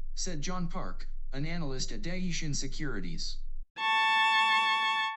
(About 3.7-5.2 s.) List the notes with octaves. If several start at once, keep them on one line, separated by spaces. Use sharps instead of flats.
A5 C#6